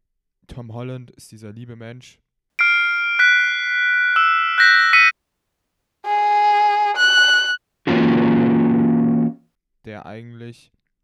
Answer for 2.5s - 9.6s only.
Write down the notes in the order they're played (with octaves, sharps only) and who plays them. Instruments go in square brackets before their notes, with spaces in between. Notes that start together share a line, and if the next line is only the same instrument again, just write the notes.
[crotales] F6 C7 D7
F#6 B6
E6 E7
F#6 G6 A#6 B6
E6 B6 C#7 D#7
[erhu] G#4
F#6
[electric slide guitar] E3 A#3 C#4 F4 F#4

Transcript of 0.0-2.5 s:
Tom Holland ist dieser liebe Mensch,